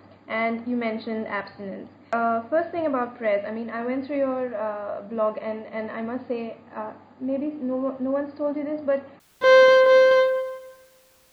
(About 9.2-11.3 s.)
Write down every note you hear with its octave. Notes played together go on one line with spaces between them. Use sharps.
C5
C5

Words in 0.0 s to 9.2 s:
and you mentioned abstinence. Uh, first thing about prayers. I mean, I went through your uh, blog, and and I must say, uh, maybe no no one's told you this, but